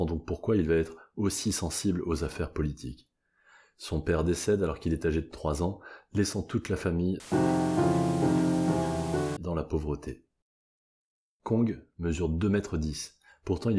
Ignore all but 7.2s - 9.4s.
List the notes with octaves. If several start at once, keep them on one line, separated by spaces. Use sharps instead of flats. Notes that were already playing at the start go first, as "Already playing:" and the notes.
F2 C3 D#3 F#4
F2 C#3 E3 F4
F2 C3 D#3
E2 C3 E3
D3 F#4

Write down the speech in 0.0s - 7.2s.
donc pourquoi il va être aussi sensible aux affaires politiques. Son père décède alors qu'il est âgé de 3 ans, laissant toute la famille